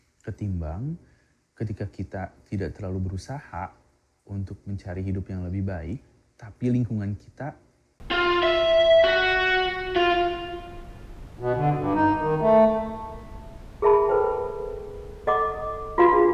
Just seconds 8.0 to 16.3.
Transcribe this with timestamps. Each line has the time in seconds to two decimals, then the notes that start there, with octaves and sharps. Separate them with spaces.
8.12 F4
8.43 E5
9.04 F#4
9.96 F4
11.39 B2
11.56 D3
11.78 G2
11.94 D#4
12.20 D#3
12.41 A3
13.82 G#4 A#4 E5 A5 B5
14.08 A4 B4 C5 G5
15.27 A4 D#5 F#5 D6 D#6
15.98 F4 F#4 B4 F5 B5
16.13 D4 G#4